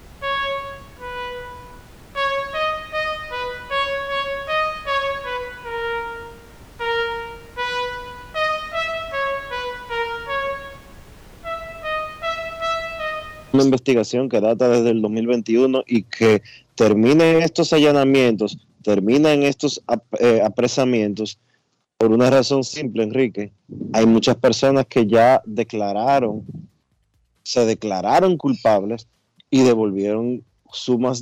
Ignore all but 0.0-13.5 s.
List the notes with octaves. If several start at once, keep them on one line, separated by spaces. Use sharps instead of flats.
C#5
B4
C#5
D#5
D#5
B4
C#5
C#5
D#5
C#5
B4
A#4
A#4
B4
D#5
E5
C#5
B4
A#4
C#5
E5
D#5
E5
E5
D#5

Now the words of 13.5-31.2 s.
una investigación que data desde el 2021 y que termina en estos allanamientos termina en estos eh, apresamientos por una razón simple, Enrique. Hay muchas personas que ya declararon, se declararon culpables y devolvieron sumas